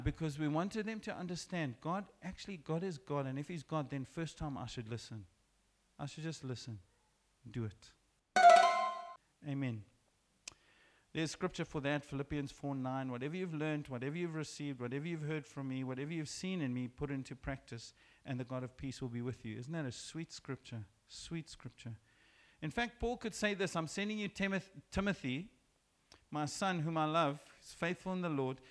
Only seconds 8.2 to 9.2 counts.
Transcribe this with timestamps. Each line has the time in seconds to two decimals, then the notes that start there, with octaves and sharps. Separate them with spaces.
8.36 F#5
8.43 F5
8.49 E5
8.56 F#5
8.63 C6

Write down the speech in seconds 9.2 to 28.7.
Amen. There's scripture for that, Philippians 4 9. Whatever you've learned, whatever you've received, whatever you've heard from me, whatever you've seen in me, put into practice, and the God of peace will be with you. Isn't that a sweet scripture? Sweet scripture. In fact, Paul could say this I'm sending you Timoth- Timothy, my son, whom I love, is faithful in the Lord.